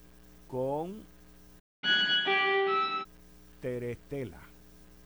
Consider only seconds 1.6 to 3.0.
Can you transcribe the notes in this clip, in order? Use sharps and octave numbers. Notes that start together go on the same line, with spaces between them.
F#6 G#6
G4
E6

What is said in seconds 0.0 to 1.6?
con